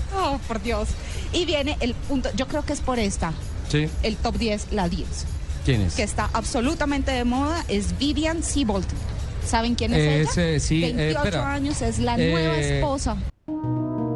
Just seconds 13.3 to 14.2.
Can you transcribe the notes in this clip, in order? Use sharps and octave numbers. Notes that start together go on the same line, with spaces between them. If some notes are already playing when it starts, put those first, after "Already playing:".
D#4
B2
E4
A#3